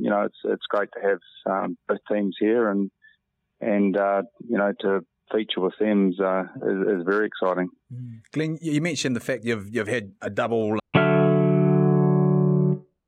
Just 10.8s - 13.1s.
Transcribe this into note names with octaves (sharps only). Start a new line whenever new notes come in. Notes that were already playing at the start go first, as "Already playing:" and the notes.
D3 F#3 A4 E5 F6